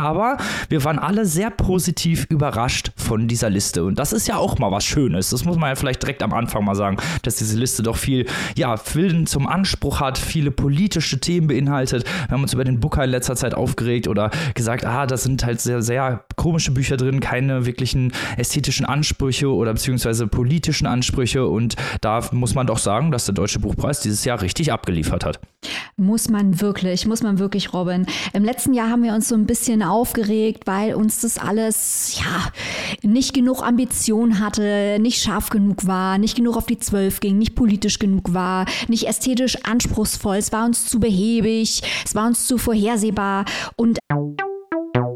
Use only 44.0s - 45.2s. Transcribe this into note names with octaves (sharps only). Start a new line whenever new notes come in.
D3
G4
E4
B2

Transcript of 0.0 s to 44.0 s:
aber wir waren alle sehr positiv überrascht von dieser Liste. Und das ist ja auch mal was Schönes. Das muss man ja vielleicht direkt am Anfang mal sagen, dass diese Liste doch viel, ja, Willen zum Anspruch hat, viele politische Themen beinhaltet. Wir haben uns über den Booker in letzter Zeit aufgeregt oder gesagt, ah, das sind halt sehr, sehr komische Bücher drin, keine wirklichen ästhetischen Ansprüche oder beziehungsweise politischen Ansprüche. Und da muss man doch sagen, dass der Deutsche Buchpreis dieses Jahr richtig abgeliefert hat. Muss man wirklich, muss man wirklich, Robin. Im letzten Jahr haben wir uns so ein bisschen aufgeregt, weil uns das alles, ja, nicht genug Ambition hatte, nicht scharf genug war, nicht genug auf die Zwölf ging, nicht politisch genug war, nicht ästhetisch anspruchsvoll. Es war uns zu behäbig, es war uns zu vorhersehbar. Und